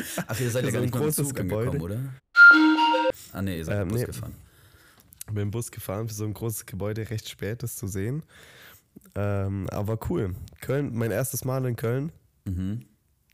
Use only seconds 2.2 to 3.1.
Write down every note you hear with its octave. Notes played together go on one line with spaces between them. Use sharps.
F6
D#4
A#5
C5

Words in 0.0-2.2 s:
Ach, ihr seid ja gar nicht großes Gebäude. angekommen, oder?